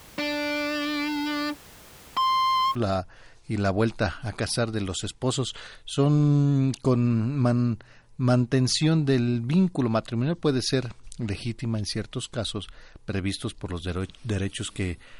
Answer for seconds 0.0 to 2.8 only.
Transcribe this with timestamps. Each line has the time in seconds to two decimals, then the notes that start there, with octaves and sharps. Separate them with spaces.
0.18 D4
2.17 C6